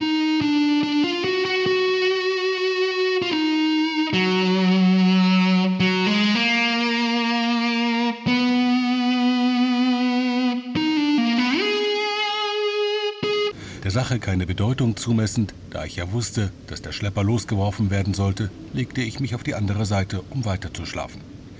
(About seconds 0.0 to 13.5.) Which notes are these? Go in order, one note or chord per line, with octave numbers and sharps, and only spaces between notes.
D#4
D4
D4
F4
F#4
F#4
F#4
F4
D#4
F#3
F#3
G#3
A#3
B3
D#4
D4
A#3
B3
G#4
G#4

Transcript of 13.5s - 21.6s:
Der Sache keine Bedeutung zumessend, da ich ja wusste, dass der Schlepper losgeworfen werden sollte, legte ich mich auf die andere Seite, um weiterzuschlafen.